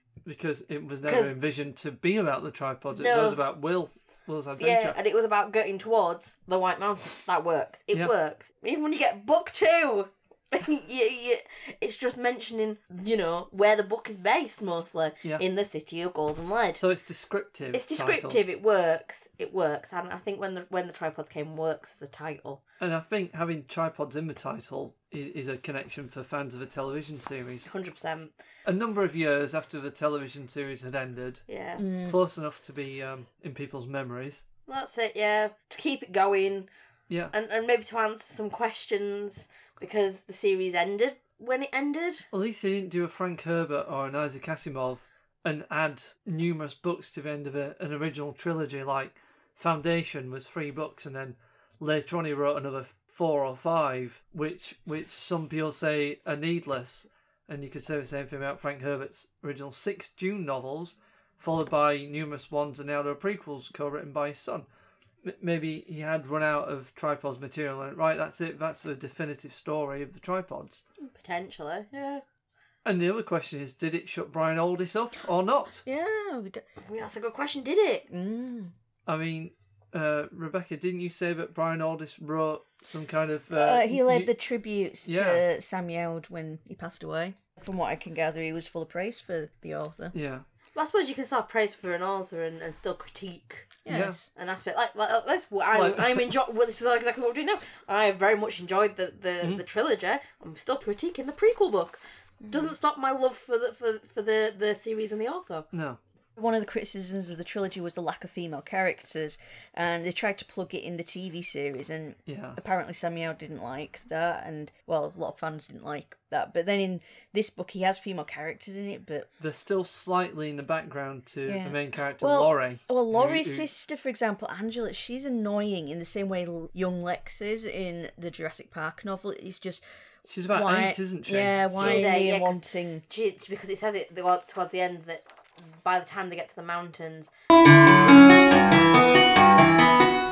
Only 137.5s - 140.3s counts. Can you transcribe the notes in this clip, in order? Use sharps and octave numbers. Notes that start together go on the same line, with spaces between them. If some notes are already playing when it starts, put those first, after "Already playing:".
Already playing: E4
D3
F#3
C#4
F#4
G2
E3
B3
F#4
G2
E3
B3
F#4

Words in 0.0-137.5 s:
Because it was never envisioned to be about the tripods. It No. was about Will. Will's adventure. Yeah, and it was about getting towards the White Mountains. That works. It Yeah. works. Even when you get book two, you, you, it's just mentioning, you know, where the book is based mostly Yeah. in the city of Golden Lead. So it's descriptive. it's title. descriptive. It works. It works, and I think when the when the tripods came, works as a title. And I think having tripods in the title is, is a connection for fans of a television series. Hundred percent. A number of years after the television series had ended, Yeah, close enough to be um, in people's memories. that's it. Yeah, to keep it going. Yeah. and, and maybe to answer some questions because the series ended when it ended. At least they didn't do a Frank Herbert or an Isaac Asimov and add numerous books to the end of a, an original trilogy like Foundation was three books and then later on he wrote another four or five which which some people say are needless and you could say the same thing about Frank Herbert's original six Dune novels followed by numerous ones and now there are prequels co-written by his son. Maybe he had run out of tripods material and right that's it that's the definitive story of the tripods. Potentially, yeah. And the other question is, did it shut Brian Aldiss up or not? Yeah, we d- I mean, that's a good question. Did it? Mm. I mean, uh, Rebecca, didn't you say that Brian Aldiss wrote some kind of? Uh, Uh, he led the tributes Yeah. to Sam when he passed away. From what I can gather, he was full of praise for the author. Yeah, Well, I suppose you can still have praise for an author and, and still critique Yes. an aspect. Like, like that's what I'm. Like- I'm enjoy. Well, this is exactly what we're doing now. I very much enjoyed the the, Mm-hmm. the trilogy. I'm still critiquing the prequel book. Doesn't stop my love for the for, for the the series and the author. no, One of the criticisms of the trilogy was the lack of female characters, and they tried to plug it in the TV series, and Yeah. apparently Samuel didn't like that, and well, a lot of fans didn't like that. But then in this book, he has female characters in it, but they're still slightly in the background to Yeah. the main character, well, Laurie. well, Laurie's who- sister, for example, Angela, she's annoying in the same way young Lex is in the Jurassic Park novel. It's just She's about why, eight, isn't she? Yeah, She's whiny a- yeah, wanting. She, because it says it the- towards the end that by the time they get to the mountains,